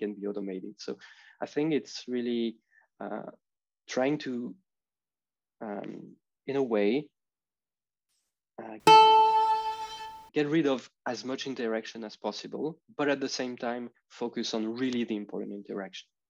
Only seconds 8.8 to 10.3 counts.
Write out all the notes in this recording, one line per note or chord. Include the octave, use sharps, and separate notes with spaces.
A4